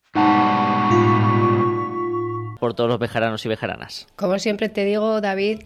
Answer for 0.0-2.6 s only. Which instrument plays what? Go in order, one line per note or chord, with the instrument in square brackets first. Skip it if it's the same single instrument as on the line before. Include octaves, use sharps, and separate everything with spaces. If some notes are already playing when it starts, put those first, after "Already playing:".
[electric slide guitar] G#2 B2 G3 [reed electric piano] D#4 F#5 A5 [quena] C#6
[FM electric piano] A2 F4 B6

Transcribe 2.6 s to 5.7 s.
por todos los bejaranos y bejaranas. Como siempre te digo, David,